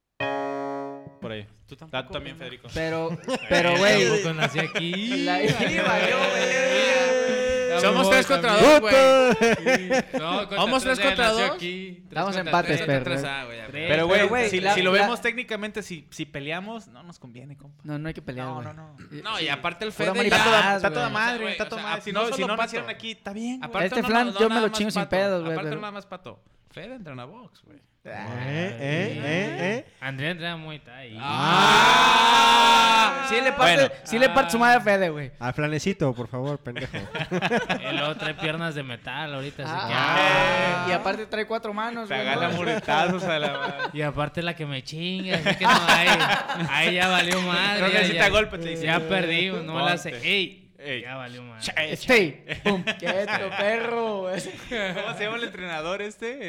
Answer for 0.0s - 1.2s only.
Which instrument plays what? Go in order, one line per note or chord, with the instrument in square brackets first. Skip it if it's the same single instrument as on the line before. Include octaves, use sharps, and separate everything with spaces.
[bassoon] C#3 [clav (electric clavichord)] D#5 G#5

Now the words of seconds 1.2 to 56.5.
por ahí. Tú tampoco, Ah, tú también. Federico. Pero, pero, güey. Tampoco nací aquí. la- valió, güey. Somos tres contra dos, güey. Vamos tres contra dos. Estamos empates, perro. Ah. Pero, güey, si, la- lo la- vemos técnicamente, si, si peleamos, no nos conviene, compa. No, no hay que pelear, No, no, no. No, y aparte el Fede. Está ya... toda, madre, está toda madre. Si no no, si no Pato. nacieron aquí, está bien, Este flan yo me lo chingo sin Pato. pedos, güey, Aparte nada más pato. Fede entrena box, güey. ¿Eh? ¿Eh? ¿Eh? ¿Eh? Andrea entrena Muay Thai. Ah, sí le parte, Bueno. sí le parte su madre a Fede, güey. Al flanecito, por favor, pendejo. Y luego trae piernas de metal ahorita. así que, Ah, ah. y aparte trae cuatro manos, Te güey. agarra muretazos a la madre. Y aparte la que me chinga, así que no, ahí, ahí ya valió madre. Creo que ya- necesita ya- golpe, te dice. Ya perdí, no me la hace. ¡Ey! Ey. Ya valió madre. Stay. Pum. Quieto, perro. ¿Cómo se llama el entrenador este?